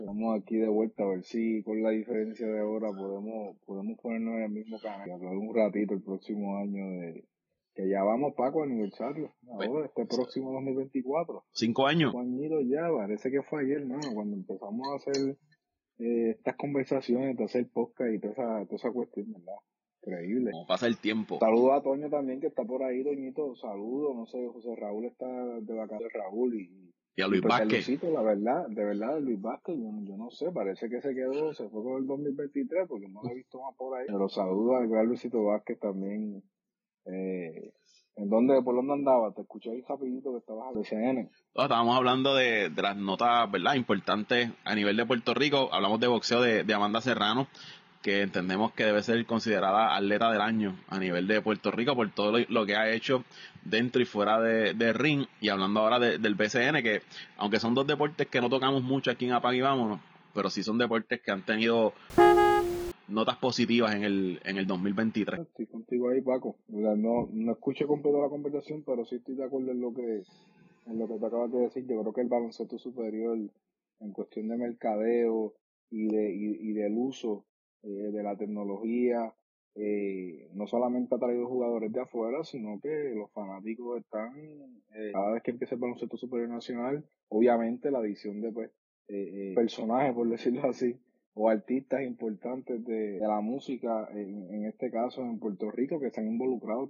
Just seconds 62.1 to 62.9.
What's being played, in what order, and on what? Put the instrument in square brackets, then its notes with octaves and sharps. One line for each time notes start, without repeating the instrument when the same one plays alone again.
[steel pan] F4 [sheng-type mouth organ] G#4
[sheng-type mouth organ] G#4